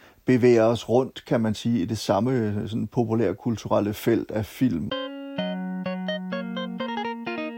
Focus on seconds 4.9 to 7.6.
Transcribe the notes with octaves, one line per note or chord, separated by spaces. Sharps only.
C#4 C5
F#3 D#5
F#3 C#5
D#5
A#3 C#5
C5
A#3 C5
A#4
G#4
A#4
A#3 F4
D#4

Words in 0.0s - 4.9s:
bevæger os rundt, kan man sige, i det samme øh, sådan populærkulturelle felt af film